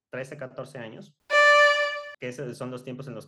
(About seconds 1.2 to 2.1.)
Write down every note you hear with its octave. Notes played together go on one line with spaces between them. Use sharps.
D5